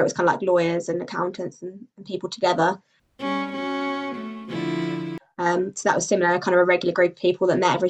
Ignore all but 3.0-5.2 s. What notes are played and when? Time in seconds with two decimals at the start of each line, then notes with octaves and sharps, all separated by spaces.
3.19 G3 C#4
3.53 C#4 F#4
4.16 A3
4.49 D3 F3 E4